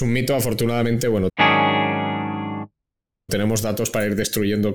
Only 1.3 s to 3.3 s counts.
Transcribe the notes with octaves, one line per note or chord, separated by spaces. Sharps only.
G#2 D#3 F#3 C#4 D4 G#4